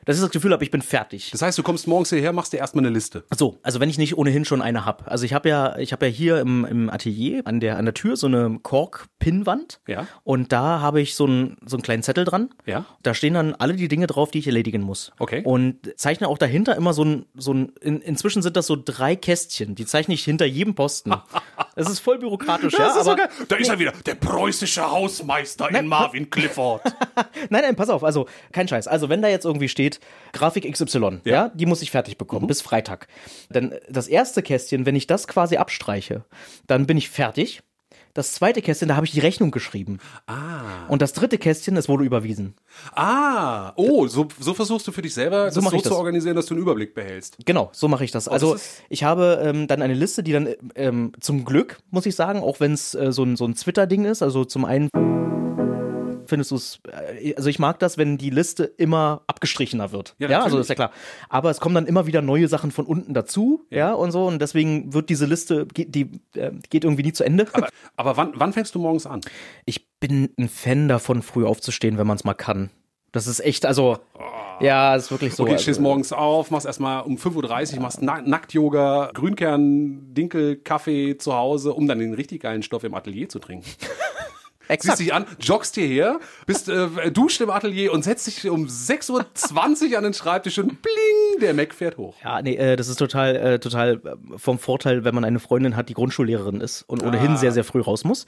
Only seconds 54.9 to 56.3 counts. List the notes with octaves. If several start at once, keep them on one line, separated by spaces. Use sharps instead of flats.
B2 E3 G#3 B3 D#4
B2 G#3 B3 D#4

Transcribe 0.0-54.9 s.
Dass ich das Gefühl habe, ich bin fertig. Das heißt, du kommst morgens hierher, machst dir erstmal eine Liste. So, also wenn ich nicht ohnehin schon eine hab. Also ich habe ja, ich habe ja hier im, im Atelier an der an der Tür so eine Kork-Pinnwand. Ja. Und da habe ich so einen so einen kleinen Zettel dran. Ja. Da stehen dann alle die Dinge drauf, die ich erledigen muss. Okay. Und zeichne auch dahinter immer so ein so ein. In, inzwischen sind das so drei Kästchen. Die zeichne ich hinter jedem Posten. Es ist voll bürokratisch, ja. Ist so aber geil. Da ist er wieder, der preußische Hausmeister in Marvin Clifford. Nein, nein, pass auf, also kein Scheiß. Also wenn da jetzt irgendwie steht, Grafik XY, ja, die muss ich fertig bekommen bis Freitag. Dann das erste Kästchen, wenn ich das quasi abstreiche, dann bin ich fertig. Das zweite Kästchen, da habe ich die Rechnung geschrieben. Ah. Und das dritte Kästchen, es wurde überwiesen. Ah, oh, so, so versuchst du für dich selber das mach so das. zu organisieren, dass du einen Überblick behältst. Genau, so mache ich das. Also das ist- ich habe ähm, dann eine Liste, die dann ähm, zum Glück, muss ich sagen, auch wenn es äh, so ein, so ein Twitter-Ding ist, also zum einen